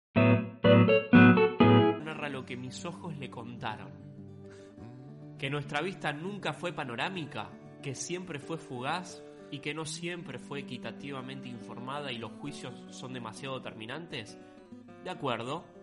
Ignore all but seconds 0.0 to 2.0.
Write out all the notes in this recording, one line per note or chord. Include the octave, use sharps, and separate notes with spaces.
A2 F#3 B3 C#5 E5
A2 F#3 B3 B4 D5
A4 C#5
A2 F#3 B3
F#4 A4
A2 F#3 B3 E4 G#4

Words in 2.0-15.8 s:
narra lo que mis ojos le contaron. Que nuestra vista nunca fue panorámica, que siempre fue fugaz, y que no siempre fue equitativamente informada y los juicios son demasiado determinantes? De acuerdo,